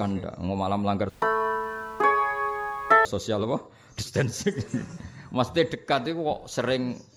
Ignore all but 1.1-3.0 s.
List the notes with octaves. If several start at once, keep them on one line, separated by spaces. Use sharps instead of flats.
A3 B5
G#4 C#5
A4 E5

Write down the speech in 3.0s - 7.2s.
sosial apa? Distancing. Maksudnya dekat itu kok sering